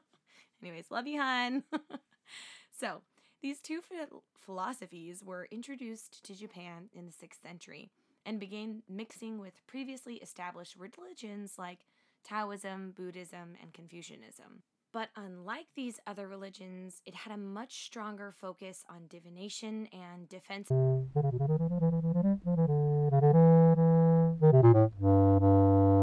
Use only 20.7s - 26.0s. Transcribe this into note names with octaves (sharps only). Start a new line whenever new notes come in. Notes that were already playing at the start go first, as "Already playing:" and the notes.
Already playing: C3
D3
C#3
B2
C#3
D#3
E3
F3
E3
E3
E3
F3
G3
F3
E3
D3
C#3
D3
E3
E3
D#3
C3
A#2
A2
G2
G2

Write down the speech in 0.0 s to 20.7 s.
Anyways, love you, hon. so these two philosophies were introduced to Japan in the 6th century and began mixing with previously established religions like Taoism, Buddhism, and Confucianism. But unlike these other religions, it had a much stronger focus on divination and defense